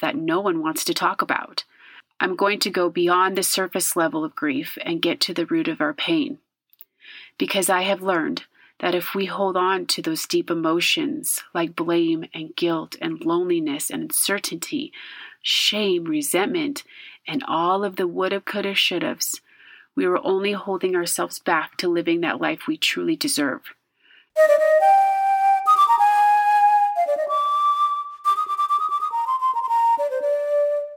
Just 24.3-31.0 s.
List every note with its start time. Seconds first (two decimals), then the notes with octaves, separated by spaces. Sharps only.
24.37 D#5
24.48 D5
24.59 D#5
24.81 G5
25.67 D#6
25.77 D6
25.88 A#5
25.99 G#5
26.96 F5
27.07 D5
27.17 D#5
27.28 D6
28.25 D6
28.37 D#6
28.48 D6
28.58 D6
28.69 D6
28.80 D#6
28.90 D6
29.01 D#6
29.12 A#5
29.27 C6
29.40 C6
29.55 A#5
29.62 C6
29.69 A#5
29.99 D5
30.10 C5
30.22 D5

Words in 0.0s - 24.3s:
that no one wants to talk about. I'm going to go beyond the surface level of grief and get to the root of our pain. Because I have learned that if we hold on to those deep emotions like blame and guilt and loneliness and uncertainty, shame, resentment, and all of the woulda, coulda, should haves, we are only holding ourselves back to living that life we truly deserve.